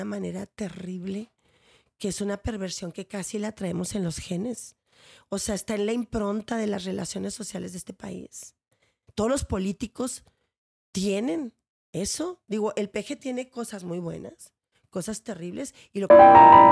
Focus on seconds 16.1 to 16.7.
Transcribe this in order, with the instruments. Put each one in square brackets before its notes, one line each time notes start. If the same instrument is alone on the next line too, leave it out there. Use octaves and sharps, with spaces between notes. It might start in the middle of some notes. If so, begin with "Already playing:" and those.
Already playing: [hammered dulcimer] A#2 A#3 E4 [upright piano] D5
[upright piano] G5
A#5
B5